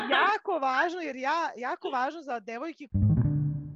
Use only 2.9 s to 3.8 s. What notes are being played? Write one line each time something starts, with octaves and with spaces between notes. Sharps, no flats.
G2
G#2
D#3
B2
D3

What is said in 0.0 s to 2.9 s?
jako važno, jer ja, jako važno za devojke